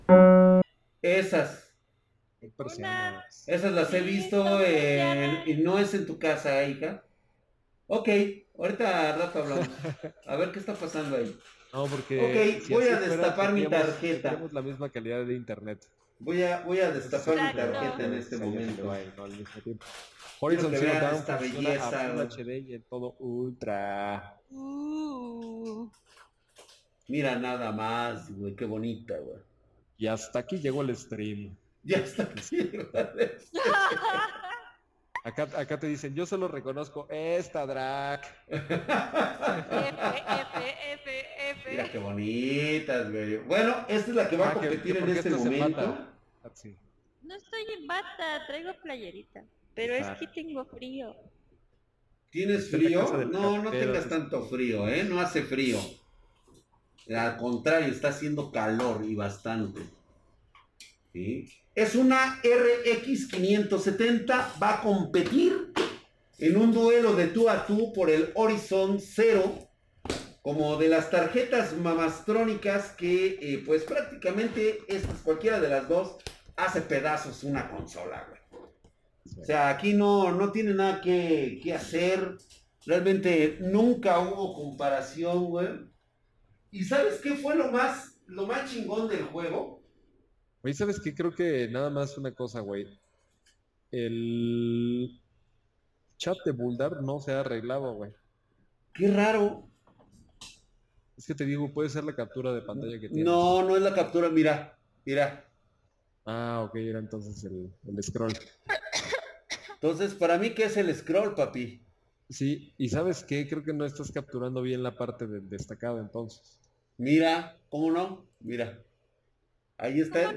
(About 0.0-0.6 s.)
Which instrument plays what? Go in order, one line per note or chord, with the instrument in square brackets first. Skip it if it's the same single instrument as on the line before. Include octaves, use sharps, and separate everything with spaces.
[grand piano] F#3